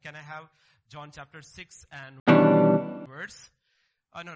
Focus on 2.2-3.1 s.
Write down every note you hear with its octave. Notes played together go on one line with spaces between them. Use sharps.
B2 D#3 E3 G3 C#4 D4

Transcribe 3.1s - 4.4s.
verse? Oh, no,